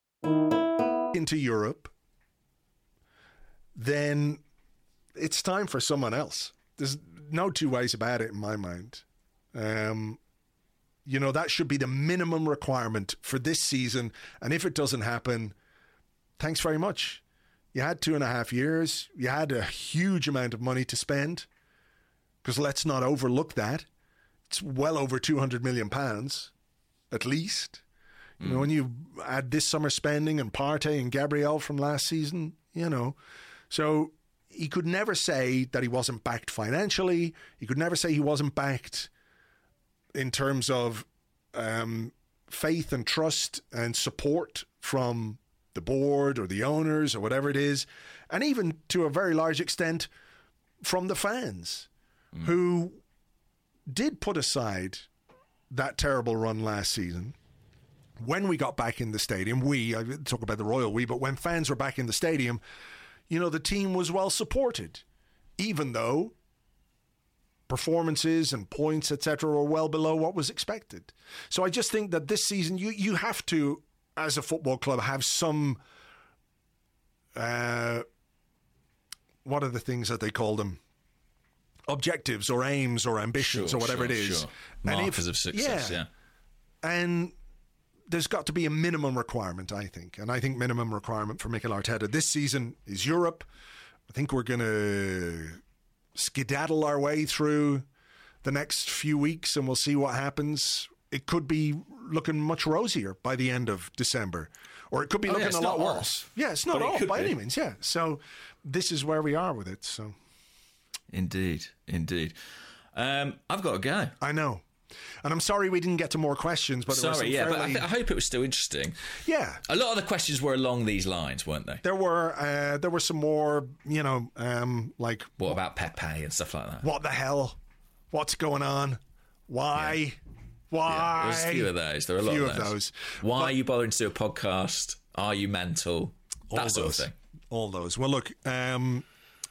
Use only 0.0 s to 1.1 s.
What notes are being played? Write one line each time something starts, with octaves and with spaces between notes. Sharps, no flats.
D#3 E4
E4
B3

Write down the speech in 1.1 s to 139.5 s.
into Europe, then it's time for someone else. There's no two ways about it in my mind. Um, you know, that should be the minimum requirement for this season. And if it doesn't happen, thanks very much. You had two and a half years. You had a huge amount of money to spend. Because let's not overlook that. It's well over 200 million pounds, at least. You know, hmm. when you add this summer spending and Partey and Gabriel from last season, you know. So he could never say that he wasn't backed financially. He could never say he wasn't backed in terms of um, faith and trust and support from the board or the owners or whatever it is, and even to a very large extent from the fans who did put aside that terrible run last season. When we got back in the stadium, we, I talk about the Royal we, but when fans were back in the stadium, you know, the team was well supported, even though performances and points, etc., were well below what was expected. So I just think that this season you you have to, as a football club, have some. Uh, what are the things that they call them? Objectives or aims or ambitions Sure, or whatever sure, it is. sure. And if- Markers of success. Yeah. and there's got to be a minimum requirement, I think. And I think minimum requirement for Mikel Arteta this season is Europe. I think we're going to skedaddle our way through the next few weeks and we'll see what happens. It could be looking much rosier by the end of December, or it could be Oh, looking it's a lot worse. Yeah, it's not But it by be. any means. Yeah. So this is where we are with it. So Indeed, indeed. Um, I've got to go. I know. And I'm sorry we didn't get to more questions, but Sorry, yeah, but I, th- I hope it was still interesting. yeah, A lot of the questions were along these lines, weren't they? There were uh, there were some more, you know, um, like What about Pepe and stuff like that? what the hell, what's going on, why, why? There's a few of those. There are a lot Few of those. those. Why But- are you bothering to do a podcast? Are you mental? All That sort those, of thing. all those. Well, look, um,